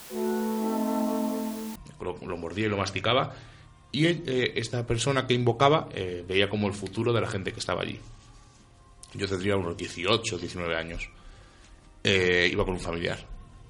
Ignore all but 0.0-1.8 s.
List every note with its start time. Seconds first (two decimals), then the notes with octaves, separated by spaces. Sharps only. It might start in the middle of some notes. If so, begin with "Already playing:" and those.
0.11 A3 F#4 B4
0.61 C4 D#4